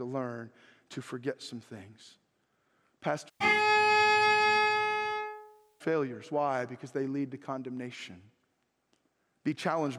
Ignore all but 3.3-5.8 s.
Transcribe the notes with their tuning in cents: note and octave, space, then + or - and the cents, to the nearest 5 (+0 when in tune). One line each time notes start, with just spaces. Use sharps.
G#4 +35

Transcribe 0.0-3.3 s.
learn to forget some things. Past